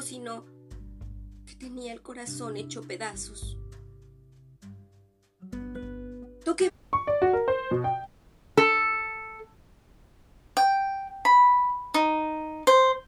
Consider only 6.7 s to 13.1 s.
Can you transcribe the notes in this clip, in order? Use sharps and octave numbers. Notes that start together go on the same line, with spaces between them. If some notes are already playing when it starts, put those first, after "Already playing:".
C#6
D5
F#4
A#4
C5
B2
G5
A4
G5
B5
D#4
C5